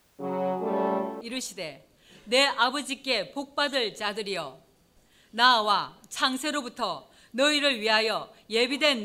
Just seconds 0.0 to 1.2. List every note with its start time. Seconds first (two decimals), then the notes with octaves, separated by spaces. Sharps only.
0.19 C#3 F#3
0.61 A#2 G3 A3 C#4 A4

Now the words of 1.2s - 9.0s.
이르시되 내 아버지께 복받을 자들이여 나와 창세로부터 너희를 위하여 예비된